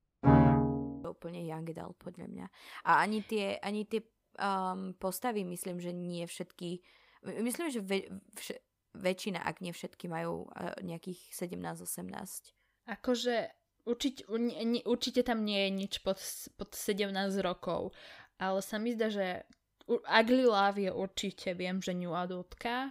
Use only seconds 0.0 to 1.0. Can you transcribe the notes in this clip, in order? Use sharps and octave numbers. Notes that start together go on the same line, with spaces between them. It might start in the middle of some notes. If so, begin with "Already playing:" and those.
D#2 C#3